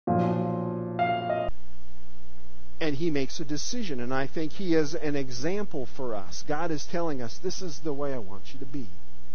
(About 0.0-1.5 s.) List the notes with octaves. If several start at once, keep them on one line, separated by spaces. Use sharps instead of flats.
B1 A#2 F3
F5
D#5